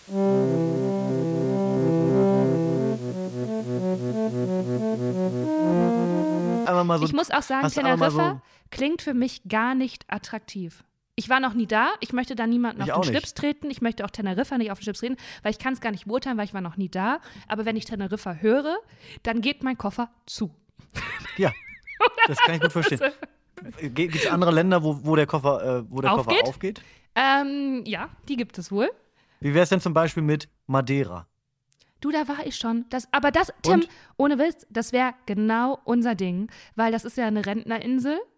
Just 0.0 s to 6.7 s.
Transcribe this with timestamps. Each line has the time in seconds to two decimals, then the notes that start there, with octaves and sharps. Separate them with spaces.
0.10 G3
0.26 C3
0.43 E3
0.59 C3
0.76 G3
0.93 C3
1.09 E3
1.26 C3
1.43 G3
1.60 C3
1.76 E3
1.93 C3
2.10 G3
2.26 C3
2.43 E3
2.59 C3
2.76 A3
2.93 B2
3.09 F#3
3.26 B2
3.42 A3
3.60 B2
3.76 F#3
3.93 B2
4.09 A3
4.26 B2
4.42 F#3
4.59 B2
4.76 A3
4.93 B2
5.09 F#3
5.25 B2
5.42 D#4
5.59 F3
5.75 A#3
5.92 F3
6.09 D#4
6.26 F3
6.42 A#3